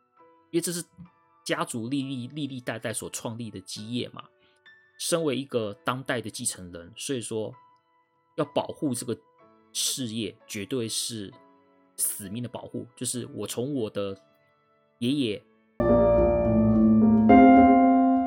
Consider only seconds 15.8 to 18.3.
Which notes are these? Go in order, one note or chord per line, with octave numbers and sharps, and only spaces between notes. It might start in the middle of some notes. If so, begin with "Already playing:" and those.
Already playing: A#1 D5
A#3
A#1
A2
A2
A#3
C4 F5
C4